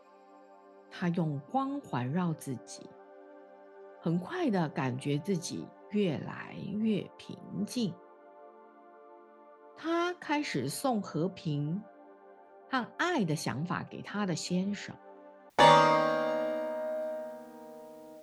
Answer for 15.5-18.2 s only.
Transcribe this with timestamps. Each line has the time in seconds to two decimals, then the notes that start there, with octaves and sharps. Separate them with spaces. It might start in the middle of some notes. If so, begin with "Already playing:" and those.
15.59 D#3 A#3 B3 C#4 D5 A#5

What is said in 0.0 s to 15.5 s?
他用光环绕自己，很快的感觉自己越来越平静。他开始送和平和爱的想法给他的先生，